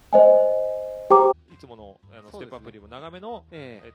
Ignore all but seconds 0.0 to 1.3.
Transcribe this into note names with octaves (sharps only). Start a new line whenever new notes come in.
C5 D#5 G#5
G4 C5 G5 A#5 D6